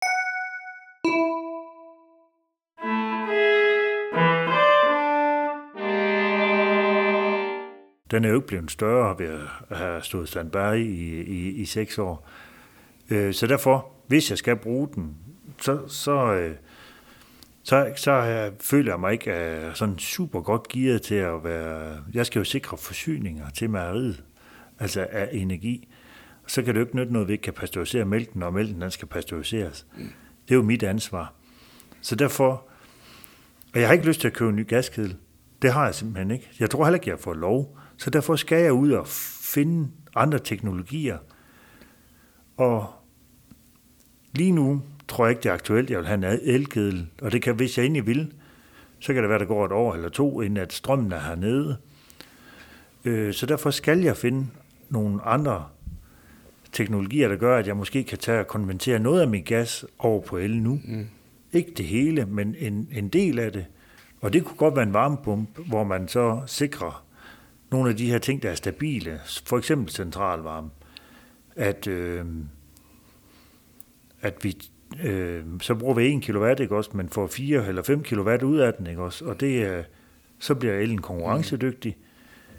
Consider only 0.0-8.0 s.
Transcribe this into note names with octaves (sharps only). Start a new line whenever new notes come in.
F#5
E4
A3 E4
G#4 E5
E3
C5 D5
D4
G#3 A#3 D4 G4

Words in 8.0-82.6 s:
Den er jo ikke blevet større ved at have stået standby i, i, i seks år. Øh, så derfor hvis jeg skal bruge den, så, så, øh, så, så øh, føler jeg mig ikke øh, sådan super godt gearet til at være... Jeg skal jo sikre forsyninger til mejeriet, altså af energi. Så kan det jo ikke nytte noget, at vi ikke kan pasteurisere mælken, når mælken den skal pasteuriseres. Det er jo mit ansvar. Så derfor... Og jeg har ikke lyst til at købe en ny gaskedel. Det har jeg simpelthen ikke. Jeg tror heller ikke, jeg får lov. Så derfor skal jeg ud og finde andre teknologier. Og lige nu tror jeg ikke, det er aktuelt. Jeg vil have en elkedel, og det kan, hvis jeg egentlig vil, så kan det være, der går et år eller to, inden at strømmen er hernede. Øh, så derfor skal jeg finde nogle andre teknologier, der gør, at jeg måske kan tage og konvertere noget af min gas over på el nu. Mm. Ikke det hele, men en, en del af det. Og det kunne godt være en varmepumpe, hvor man så sikrer nogle af de her ting, der er stabile, for eksempel centralvarme, at, øh, at vi øh, så bruger vi 1 kW, ikke også, men får 4 eller 5 kW ud af den, ikke også, og det er, så bliver elen konkurrencedygtig,